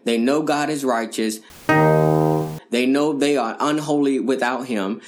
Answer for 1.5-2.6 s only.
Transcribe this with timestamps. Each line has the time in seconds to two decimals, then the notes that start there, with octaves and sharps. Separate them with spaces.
1.69 D#2 D#3 D#4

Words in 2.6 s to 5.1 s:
They know they are unholy without Him.